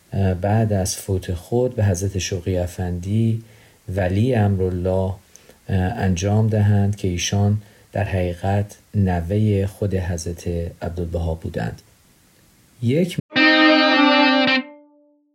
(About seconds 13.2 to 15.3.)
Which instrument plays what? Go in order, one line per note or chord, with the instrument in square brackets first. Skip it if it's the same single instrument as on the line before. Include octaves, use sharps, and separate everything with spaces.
[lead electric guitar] C4 [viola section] D#4
[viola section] D4
[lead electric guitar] C4